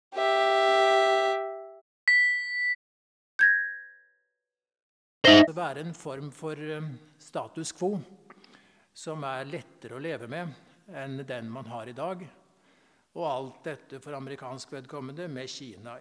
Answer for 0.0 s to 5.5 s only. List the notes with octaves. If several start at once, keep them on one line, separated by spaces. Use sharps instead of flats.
G4 E5
B6
G6 G#6 A#6
D#4 C5 D#5 E5 A#6